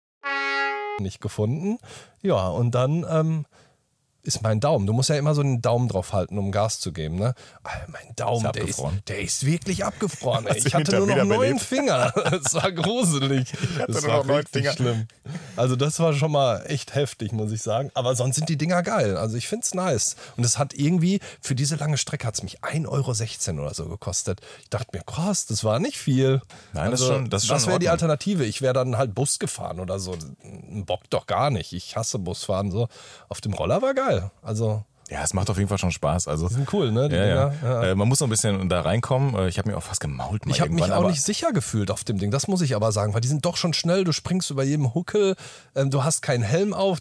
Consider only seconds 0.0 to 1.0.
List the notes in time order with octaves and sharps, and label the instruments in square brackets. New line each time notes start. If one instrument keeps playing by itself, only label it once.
[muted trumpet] C#4 [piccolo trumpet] G#4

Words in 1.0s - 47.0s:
nicht gefunden. Ja, und dann ähm, ist mein Daumen. Du musst ja immer so einen Daumen drauf halten, um Gas zu geben. Ne? mein Daumen, ist der, ist, der ist wirklich abgefroren. Ey. Ich hatte nur noch neun Finger. Das war gruselig. Ich hatte das nur war noch neun Finger. Schlimm. Also das war schon mal echt heftig, muss ich sagen. Aber sonst sind die Dinger geil. Also ich finde es nice. Und es hat irgendwie, für diese lange Strecke hat es mich 1,16 Euro oder so gekostet. Ich dachte mir, krass, das war nicht viel. Nein, also, das, schon, das, das wäre die Alternative. Ich wäre dann halt Bus gefahren oder so. Bock doch gar nicht. Ich hasse Busfahren so. Auf dem Roller war geil geil. Also ja, es macht auf jeden Fall schon Spaß. Also, die sind cool, ne? Ja, ja. ja, Äh, man muss noch ein bisschen da reinkommen. Äh, ich habe mich auch fast gemault. ich habe mich auch nicht sicher gefühlt auf dem Ding. Das muss ich aber sagen, weil die sind doch schon schnell. Du springst über jedem Huckel. Ähm, du hast keinen Helm auf.